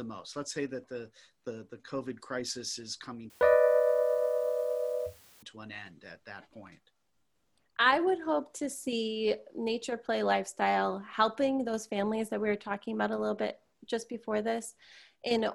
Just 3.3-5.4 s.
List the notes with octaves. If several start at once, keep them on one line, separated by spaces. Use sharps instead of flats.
B4 D5 D#5